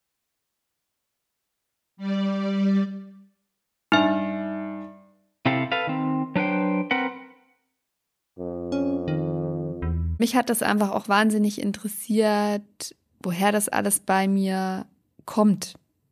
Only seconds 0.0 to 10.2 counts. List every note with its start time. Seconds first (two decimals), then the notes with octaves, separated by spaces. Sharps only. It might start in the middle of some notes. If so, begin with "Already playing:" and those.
1.97 G3 D5
3.92 G2 D#4 E5
5.46 C3 C4 E4 G4 A4 F5
5.72 A4 B4 F5
5.87 D#3 C4
6.36 F#3 D4 B4 C5 G5
6.91 C4 A#4 B4 F#5
8.39 F2
8.72 C#4
9.08 D#3
9.82 E2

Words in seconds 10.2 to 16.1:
mich hat das einfach auch wahnsinnig interessiert, woher das alles bei mir kommt.